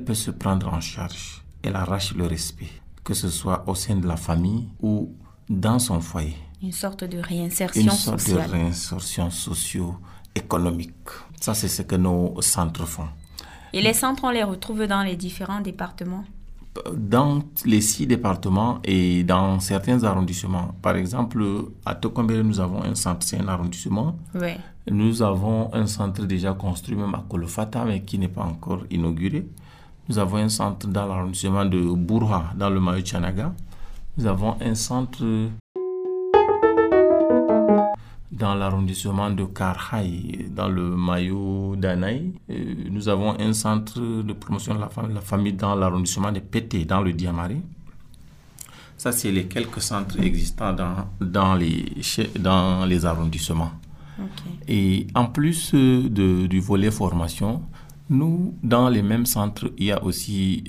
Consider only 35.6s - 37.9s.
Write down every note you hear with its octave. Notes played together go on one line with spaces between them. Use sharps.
F#4
F#4
G#4 A5
G#4
E4 A4
A4
F#4 D#5
E4
E4
B3
A3 D#5
G#3
G#5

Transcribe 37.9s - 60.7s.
dans l'arrondissement de Karhaï, dans le maillot d'Anaï. Euh, nous avons un centre de promotion de la famille, la famille dans l'arrondissement de Pété, dans le Diamari. Ça, c'est les quelques centres existants dans, dans, les, dans les arrondissements. Et en plus euh, de, du volet formation, nous, dans les mêmes centres, il y a aussi